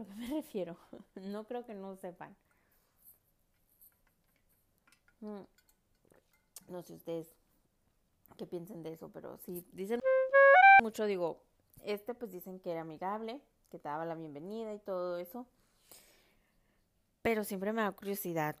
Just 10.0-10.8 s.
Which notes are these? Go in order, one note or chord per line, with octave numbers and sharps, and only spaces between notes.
C5
C#5
F#5
G5